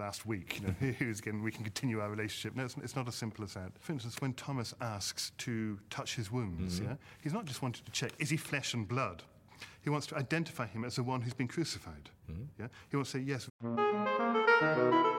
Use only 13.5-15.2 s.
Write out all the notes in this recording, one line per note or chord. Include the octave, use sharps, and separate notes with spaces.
A#2
G#4
G#3
C5
A#3
A4
A#4
D#3
B2
E4
A4